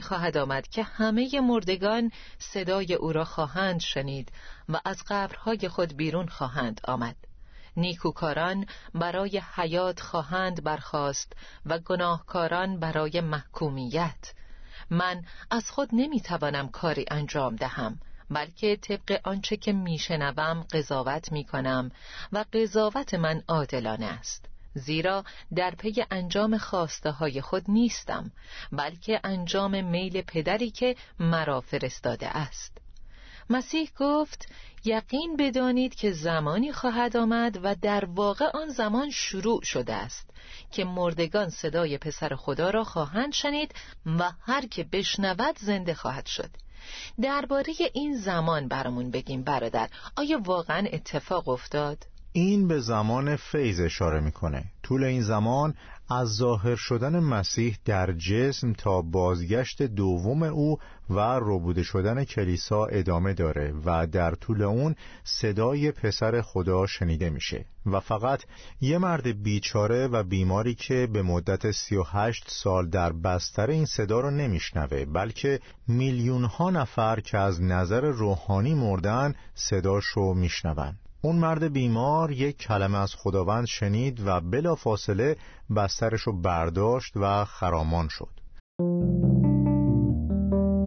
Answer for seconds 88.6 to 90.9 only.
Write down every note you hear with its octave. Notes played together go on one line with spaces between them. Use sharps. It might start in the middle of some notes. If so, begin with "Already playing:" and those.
F3
C2
C2
D4
D4
A#2
D#2
G3
G3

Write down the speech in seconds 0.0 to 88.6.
خواهد آمد که همه مردگان صدای او را خواهند شنید و از قبرهای خود بیرون خواهند آمد. نیکوکاران برای حیات خواهند برخاست و گناهکاران برای محکومیت. من از خود نمی‌توانم کاری انجام دهم بلکه طبق آنچه که میشنوم قضاوت می‌کنم و قضاوت من عادلانه است. زیرا در پی انجام خواسته های خود نیستم بلکه انجام میل پدری که مرا فرستاده است. مسیح گفت یقین بدانید که زمانی خواهد آمد و در واقع آن زمان شروع شده است که مردگان صدای پسر خدا را خواهند شنید و هر که بشنود زنده خواهد شد. درباره این زمان برامون بگیم برادر. آیا واقعا اتفاق افتاد؟ این به زمان فیض اشاره می‌کنه. طول این زمان از ظاهر شدن مسیح در جسم تا بازگشت دوم او و ربوده شدن کلیسا ادامه داره و در طول اون صدای پسر خدا شنیده میشه. و فقط یه مرد بیچاره و بیماری که به مدت 38 سال در بستر این صدا رو نمیشنوه بلکه میلیون ها نفر که از نظر روحانی مردن صداش رو میشنون. اون مرد بیمار یک کلمه از خداوند شنید و بلا فاصله بسترش رو برداشت و خرامان شد.